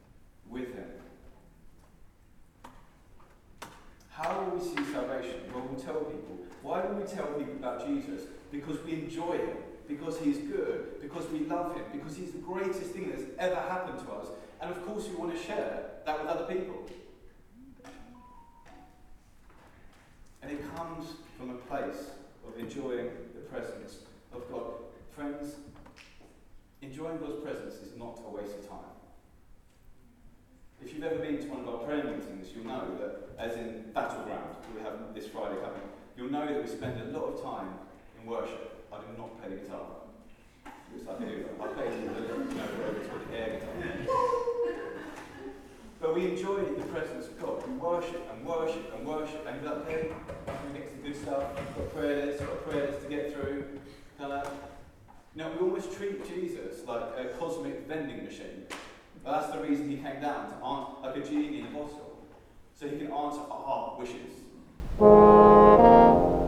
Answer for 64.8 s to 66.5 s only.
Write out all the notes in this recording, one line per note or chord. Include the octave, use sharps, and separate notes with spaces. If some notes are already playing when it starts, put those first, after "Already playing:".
F2 C3 D#3 G#3
A#3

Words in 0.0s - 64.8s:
with Him. How will we see salvation? Well, we'll tell people. Why do we tell people about Jesus? Because we enjoy Him, because He's good, because we love Him, because He's the greatest thing that's ever happened to us. And of course, we want to share that with other people. And it comes from a place of enjoying the presence of God. Friends, enjoying God's presence is not a waste of time. If you've ever been to one of our prayer meetings, you'll know that, as in Battleground, we have this Friday coming, you'll know that we spend a lot of time in worship. I do not play the guitar. Like I do. I play the, you know, the air guitar. But we enjoy the presence of God. We worship and worship and worship, and we're hey, we get some good stuff. We've got prayer lists, got prayer lists to get through. Kind of. You know, we almost treat Jesus like a cosmic vending machine. But that's the reason he came down to answer, like a genie in a bottle, so he can answer our wishes,